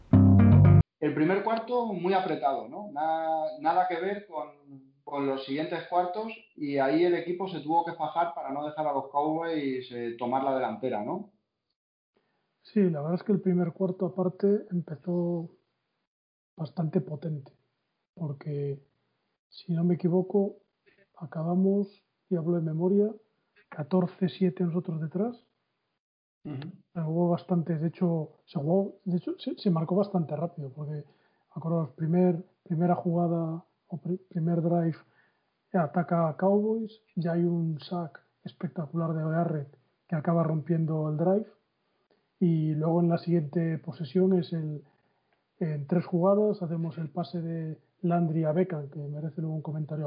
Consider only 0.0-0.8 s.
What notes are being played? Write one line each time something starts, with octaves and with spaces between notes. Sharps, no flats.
G2 C4
A#3
G1
F3